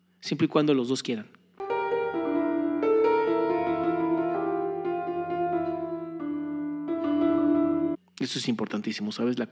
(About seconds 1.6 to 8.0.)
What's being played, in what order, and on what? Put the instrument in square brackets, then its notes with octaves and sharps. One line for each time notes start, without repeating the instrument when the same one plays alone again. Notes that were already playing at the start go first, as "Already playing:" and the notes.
Already playing: [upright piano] G4
A#4
A#4
E4
D4
E4
A4
A#4
E4
F4
E4
E4
E4
F4
G4
F4
F4
F4
E4
D4
E4
D4
E4
D4
E4